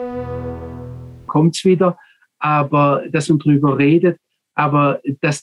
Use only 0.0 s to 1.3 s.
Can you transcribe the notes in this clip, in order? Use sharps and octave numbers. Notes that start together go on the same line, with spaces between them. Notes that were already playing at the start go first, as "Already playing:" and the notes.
Already playing: B3
E2 B2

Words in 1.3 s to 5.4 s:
kommt es wieder, aber dass man drüber redet, aber dass